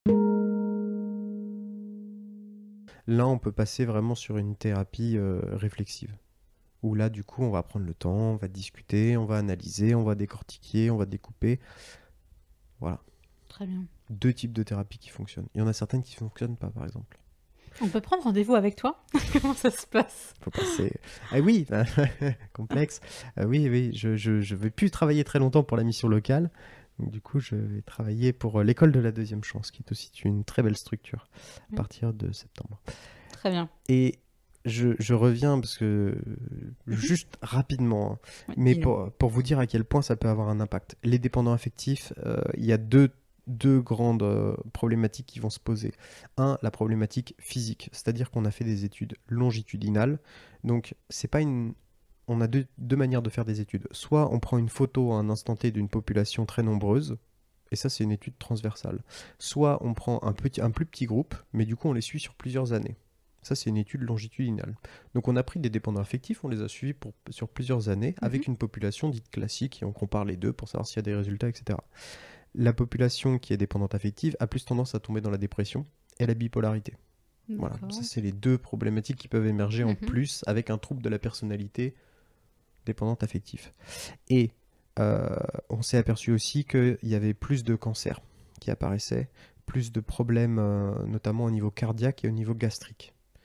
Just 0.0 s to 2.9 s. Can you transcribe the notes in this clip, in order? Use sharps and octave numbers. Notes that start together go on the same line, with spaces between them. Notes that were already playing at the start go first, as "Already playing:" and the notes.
G#3 A#4